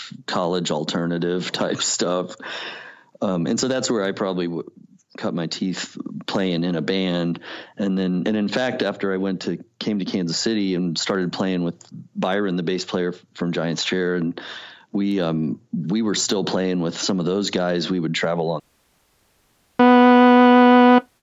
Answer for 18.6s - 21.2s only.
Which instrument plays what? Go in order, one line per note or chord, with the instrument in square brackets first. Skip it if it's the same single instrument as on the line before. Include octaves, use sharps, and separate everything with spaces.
[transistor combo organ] B3